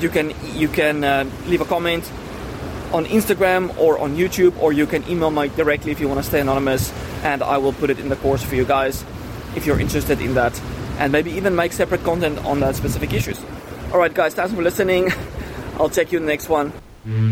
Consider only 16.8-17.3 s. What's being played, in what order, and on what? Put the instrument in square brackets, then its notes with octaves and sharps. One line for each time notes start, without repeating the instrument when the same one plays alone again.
[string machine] A2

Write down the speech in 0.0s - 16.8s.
You can you can uh, leave a comment on Instagram or on YouTube, or you can email me directly if you want to stay anonymous, and I will put it in the course for you guys if you're interested in that, and maybe even make separate content on that specific issues. Alright, guys, thanks for listening. I'll check you in the next one.